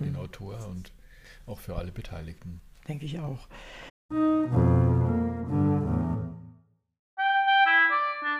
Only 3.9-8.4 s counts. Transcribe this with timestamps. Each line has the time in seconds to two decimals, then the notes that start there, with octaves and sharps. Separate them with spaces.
4.13 D#4
4.48 F2 B2
5.07 A#3
5.47 G2 D3
5.83 E2 A2
7.18 G5
7.47 G5
7.66 E4
7.91 D5
8.23 D4